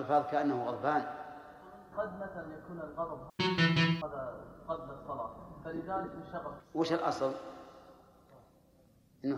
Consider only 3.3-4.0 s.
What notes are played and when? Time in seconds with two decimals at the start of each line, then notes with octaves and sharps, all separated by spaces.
3.40 F#3
3.58 E3
3.76 E3